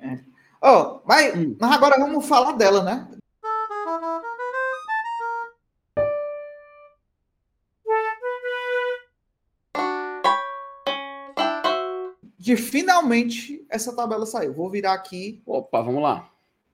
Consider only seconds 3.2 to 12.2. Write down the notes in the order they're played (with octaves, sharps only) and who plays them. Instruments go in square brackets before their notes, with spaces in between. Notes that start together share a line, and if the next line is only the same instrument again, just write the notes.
[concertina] A4
G#4
E4
E4
A#4
B4
C5
D#6
A5
A#5
A#4
[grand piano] D5
[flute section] A4
B4
B4
[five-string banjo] D4 F#4
C#5 G5 B5
C#4
D4 E4 G5
F#4 C5 E5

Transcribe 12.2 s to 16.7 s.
De finalmente essa tabela saiu. Vou virar aqui. Opa, vamos lá.